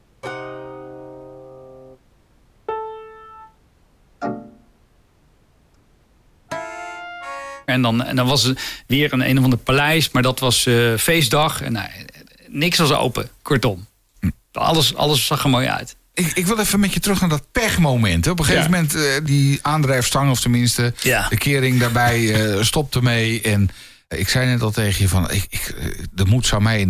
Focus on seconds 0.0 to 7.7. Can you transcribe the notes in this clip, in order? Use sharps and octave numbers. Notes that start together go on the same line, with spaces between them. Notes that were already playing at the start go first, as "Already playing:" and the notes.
C3 D#4 A4 F#5
A4
D2 B2 G#3 D4 F5
E4 F4 A4 F5
C#4 A#4 C#5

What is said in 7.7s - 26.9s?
En dan, en dan was er weer een een of ander paleis, maar dat was feestdag. En nou, niks was open, kortom. Alles, alles zag er mooi uit. Ik, ik wil even met je terug naar dat pechmoment. Op een gegeven Ja. moment, die aandrijfstang, of tenminste Ja. de kering daarbij, stopte mee. En ik zei net al tegen je van, ik, ik, eh, de moed zou mij in